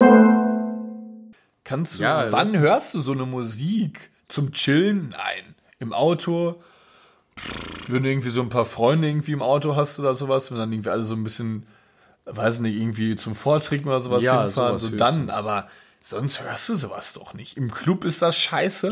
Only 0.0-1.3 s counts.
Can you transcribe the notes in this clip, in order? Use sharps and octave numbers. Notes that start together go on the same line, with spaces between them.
A3 B3 C5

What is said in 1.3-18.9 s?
kannst du, Ja, wann hörst du so eine Musik? Zum Chillen? Nein. Im Auto? Wenn du irgendwie so ein paar Freunde irgendwie im Auto hast oder sowas, wenn dann irgendwie alle so ein bisschen, weiß nicht, irgendwie zum Vortrinken oder sowas Ja, hinfahren, sowas so dann, aber sonst hörst du sowas doch nicht. Im Club ist das scheiße.